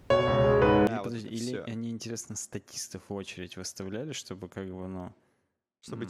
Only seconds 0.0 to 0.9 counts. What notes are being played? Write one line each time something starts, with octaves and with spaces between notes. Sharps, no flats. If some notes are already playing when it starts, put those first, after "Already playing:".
B2 C#5
C#2
G#3
G#2 B4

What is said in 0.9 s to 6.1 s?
Или, подожди, или они, интересно, статистов в очередь выставляли, чтобы как бы, ну... Чтобы, mm.